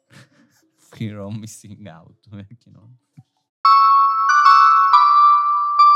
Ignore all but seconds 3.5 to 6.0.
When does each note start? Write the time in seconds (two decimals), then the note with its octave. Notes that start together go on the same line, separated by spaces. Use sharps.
3.65 C#6 E6
4.29 D6 F#6
4.45 C#6 E6
4.93 B5 D6
5.79 D6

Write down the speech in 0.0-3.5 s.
Fear of missing out, perché no?